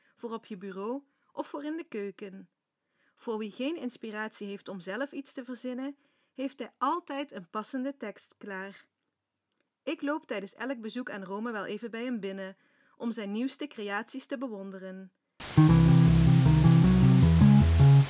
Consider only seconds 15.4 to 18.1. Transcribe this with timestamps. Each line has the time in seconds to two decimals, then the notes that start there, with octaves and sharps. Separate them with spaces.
15.57 D#3
15.68 C2 E3
15.87 C3
16.07 C2
16.27 C3
16.45 C2 D#3
16.64 C3 E3
16.83 C2 F#3
17.02 C3
17.22 E2 E3
17.41 C#3 G#3
17.60 E2
17.80 C#3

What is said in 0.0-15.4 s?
voor op je bureau of voor in de keuken. Voor wie geen inspiratie heeft om zelf iets te verzinnen, heeft hij altijd een passende tekst klaar. Ik loop tijdens elk bezoek aan Rome wel even bij hem binnen, om zijn nieuwste creaties te bewonderen.